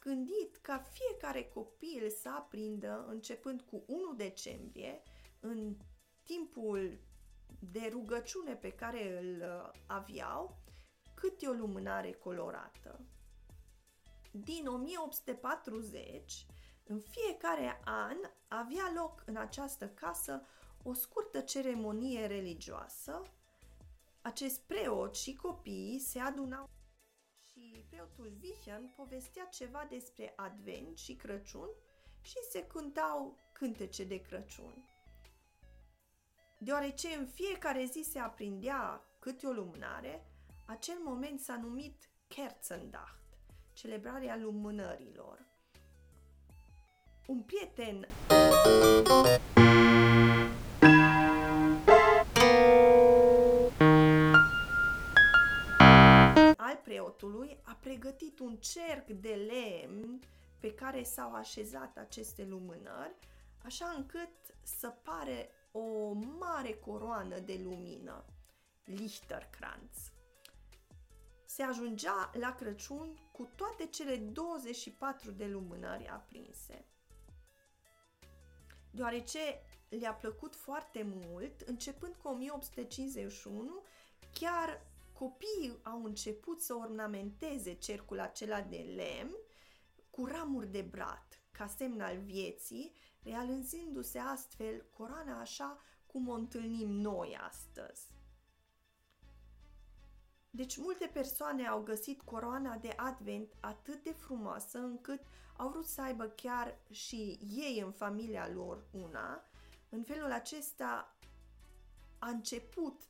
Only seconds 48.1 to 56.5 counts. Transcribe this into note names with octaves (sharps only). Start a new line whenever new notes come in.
D#2 D#3 D#5
C#5 D#5
A2 F#4
A2 D6
C4 F#4
B2 A#5
A#2
D#3 B5 G#6 E7
G#4 A4 E5 F5 C6
A#3 B3
D#3
F6
G#6
F6
C2
D#4